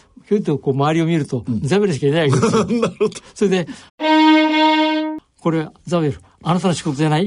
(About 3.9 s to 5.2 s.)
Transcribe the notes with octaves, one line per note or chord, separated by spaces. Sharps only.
D#4
D#4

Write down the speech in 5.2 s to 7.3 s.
これ、ザベル、あなたの仕事じゃない？